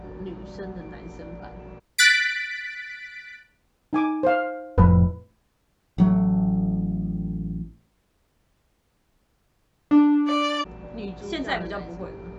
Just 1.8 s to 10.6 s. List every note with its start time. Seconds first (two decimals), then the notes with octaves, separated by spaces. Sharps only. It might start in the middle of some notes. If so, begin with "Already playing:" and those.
1.98 F#6 A6 B6 D7
3.93 D#4 G#5 D6
4.23 C5 F5
4.78 F1 F2 A2 B4
5.98 A1 F#3 A3
9.91 D4
10.28 D5